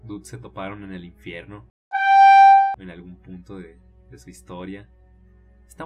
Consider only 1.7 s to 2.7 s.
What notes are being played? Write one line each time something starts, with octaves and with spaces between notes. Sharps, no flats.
G5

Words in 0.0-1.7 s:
dudes se toparon en el infierno